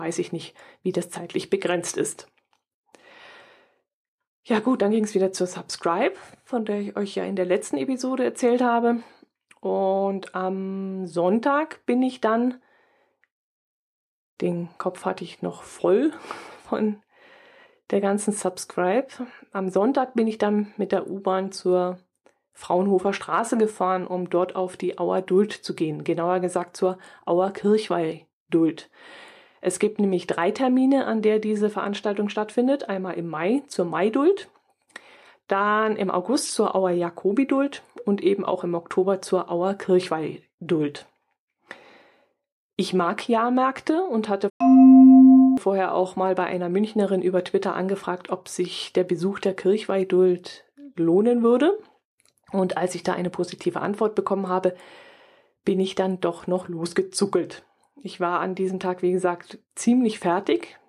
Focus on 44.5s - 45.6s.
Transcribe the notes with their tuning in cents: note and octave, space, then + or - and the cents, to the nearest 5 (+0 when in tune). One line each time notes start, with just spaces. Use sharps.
C4 +0 F5 +5